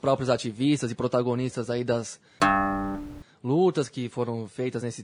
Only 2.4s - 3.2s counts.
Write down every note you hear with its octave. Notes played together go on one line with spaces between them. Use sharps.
G2